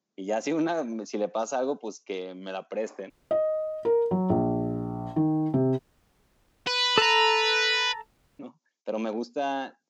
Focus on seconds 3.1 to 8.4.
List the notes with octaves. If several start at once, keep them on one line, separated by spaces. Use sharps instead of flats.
D#5
A#4
F#3
A#1
D#3
C3
B4
A4 A#5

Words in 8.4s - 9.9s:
¿no? Pero me gusta